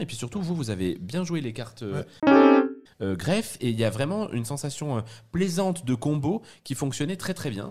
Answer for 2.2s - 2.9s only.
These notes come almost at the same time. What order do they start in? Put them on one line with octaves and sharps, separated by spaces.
D#4 C#4 G4 A4 C4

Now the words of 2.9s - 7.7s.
euh, greffe et il y a vraiment une sensation euh, plaisante de combo qui fonctionnait très très bien.